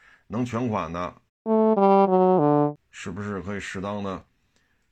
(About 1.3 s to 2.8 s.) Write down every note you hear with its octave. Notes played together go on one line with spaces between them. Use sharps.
A3
G3
F#3
D3